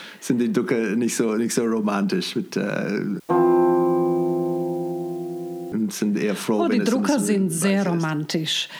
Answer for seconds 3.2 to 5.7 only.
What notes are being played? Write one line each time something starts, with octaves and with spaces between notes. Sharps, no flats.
E3 F3 C4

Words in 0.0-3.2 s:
Sind die Drucker nicht so, nicht so romantisch mit, äh,